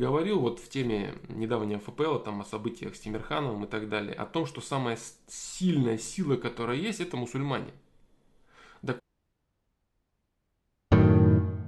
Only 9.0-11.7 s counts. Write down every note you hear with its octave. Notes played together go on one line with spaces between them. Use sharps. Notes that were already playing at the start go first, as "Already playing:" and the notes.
F#2 A2 D#3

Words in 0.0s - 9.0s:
говорил вот в теме недавнего ФПЛ, там о событиях с Тимирхановым и так далее, о том, что самая сильная сила, которая есть, это мусульмане. Так